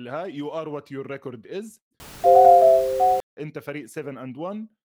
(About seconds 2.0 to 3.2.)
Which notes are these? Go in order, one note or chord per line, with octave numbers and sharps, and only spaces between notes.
G4 C5 F5
F#5
F5
E5
F#5